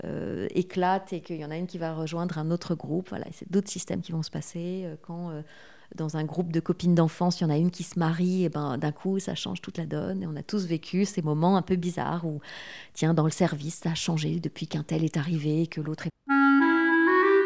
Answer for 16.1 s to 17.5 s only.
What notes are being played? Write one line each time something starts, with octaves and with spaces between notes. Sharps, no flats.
C#4
E4
E4
F#4
G4